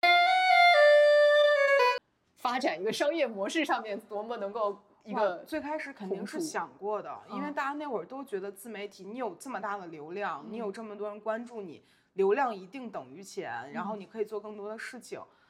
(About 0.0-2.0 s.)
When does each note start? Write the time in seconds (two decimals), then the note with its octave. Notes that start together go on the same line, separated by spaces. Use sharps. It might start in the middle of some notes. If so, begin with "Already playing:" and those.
0.03 F5
0.27 F#5
0.50 F5
0.74 D5
1.44 D5
1.56 C#5
1.67 C#5
1.79 B4